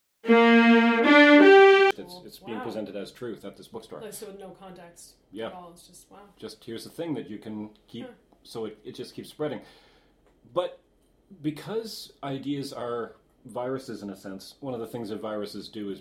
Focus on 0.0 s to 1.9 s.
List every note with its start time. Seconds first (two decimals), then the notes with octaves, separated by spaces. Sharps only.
0.28 A#3
1.04 D4
1.42 G4